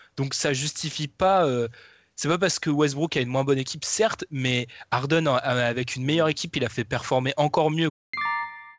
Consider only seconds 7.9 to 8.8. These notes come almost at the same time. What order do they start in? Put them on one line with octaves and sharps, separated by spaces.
C7 D6 A6 A#5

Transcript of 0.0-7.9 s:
Donc ça justifie pas. euh, c'est pas parce que Westbrook a une moins bonne équipe, certes, mais Harden, a- avec une meilleure équipe, il a fait performer encore mieux.